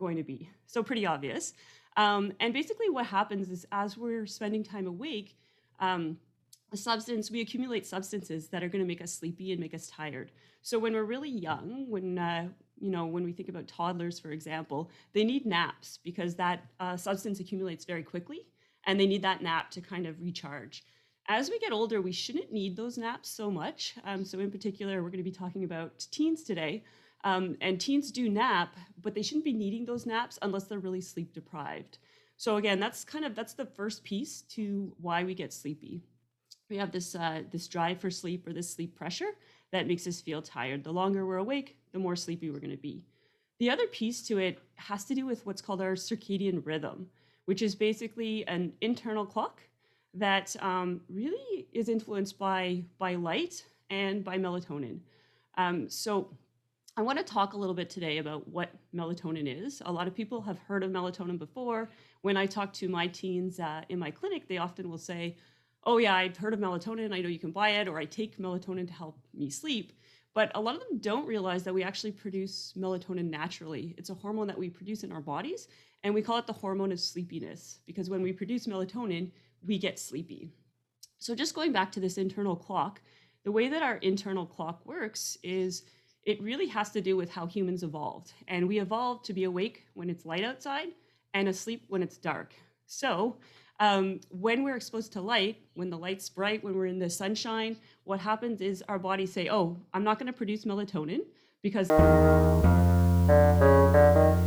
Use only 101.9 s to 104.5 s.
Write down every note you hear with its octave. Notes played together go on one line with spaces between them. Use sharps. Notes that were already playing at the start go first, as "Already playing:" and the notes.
Already playing: D#3
E2
F2
D3
C#3
D3
D#3